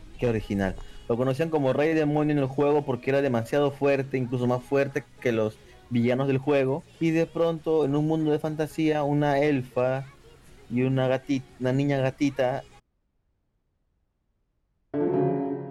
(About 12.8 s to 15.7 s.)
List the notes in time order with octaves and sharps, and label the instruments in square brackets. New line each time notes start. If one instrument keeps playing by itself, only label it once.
[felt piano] D3
F3
F#3
C#3